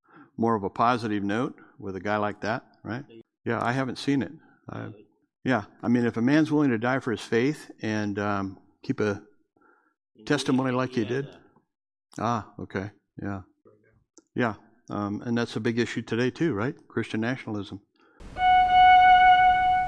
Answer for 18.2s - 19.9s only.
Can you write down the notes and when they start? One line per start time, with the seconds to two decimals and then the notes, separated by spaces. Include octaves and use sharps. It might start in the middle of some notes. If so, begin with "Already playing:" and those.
18.37 F#5
18.69 F#5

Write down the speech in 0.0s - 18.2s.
more of a positive note with a guy like that, right? Yeah, I haven't seen it. yeah, I mean, if a man's willing to die for his faith and um, keep a testimony like he did. Ah, okay. Yeah. Yeah. Um, and that's a big issue today, too, right? Christian nationalism.